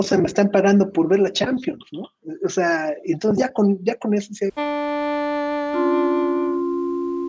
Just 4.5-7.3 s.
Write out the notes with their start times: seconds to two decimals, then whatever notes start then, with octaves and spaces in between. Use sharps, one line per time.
4.57 D4
5.73 C#4 F4 C6